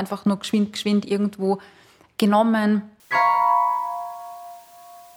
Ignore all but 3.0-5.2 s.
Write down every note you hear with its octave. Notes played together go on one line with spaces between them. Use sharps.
F5 A#5 B5 C#6 G#6 B6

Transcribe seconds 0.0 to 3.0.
einfach nur geschwind, geschwind irgendwo genommen,